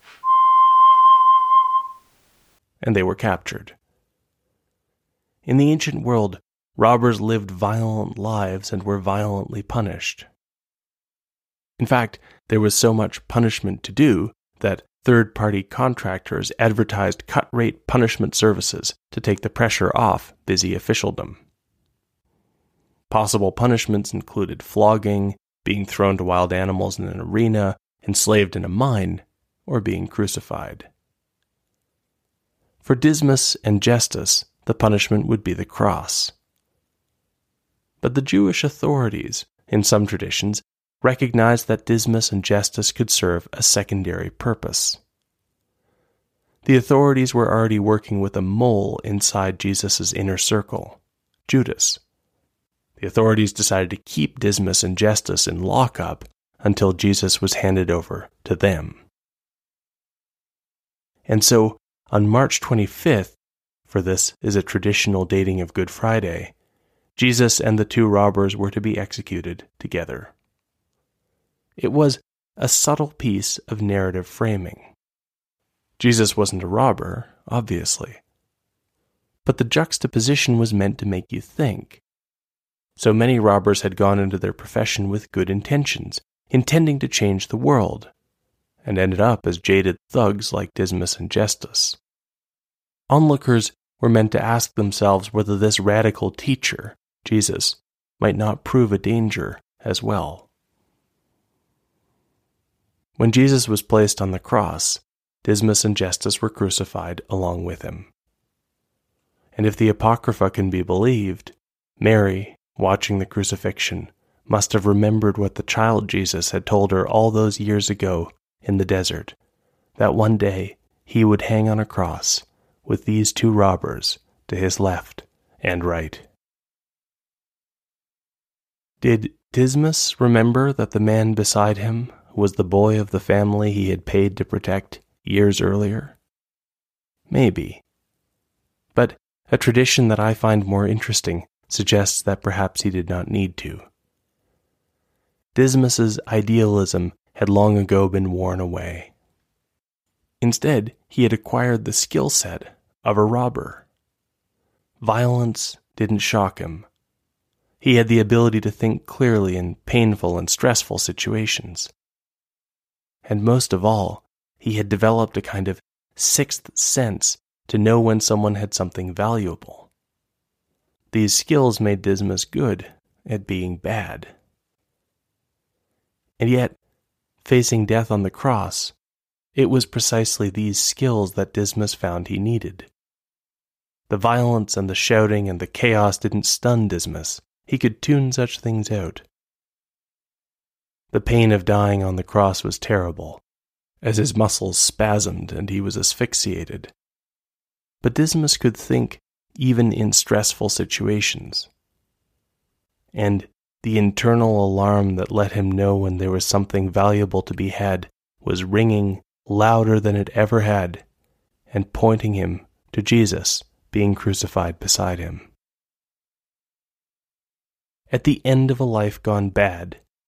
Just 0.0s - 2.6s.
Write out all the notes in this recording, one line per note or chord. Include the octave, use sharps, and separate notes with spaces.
C6